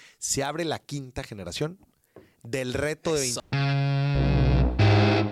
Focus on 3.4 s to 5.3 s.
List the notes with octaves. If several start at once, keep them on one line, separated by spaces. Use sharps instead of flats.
C#3
B1
G#2 E4 G4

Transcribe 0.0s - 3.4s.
se abre la quinta generación del reto de Eso.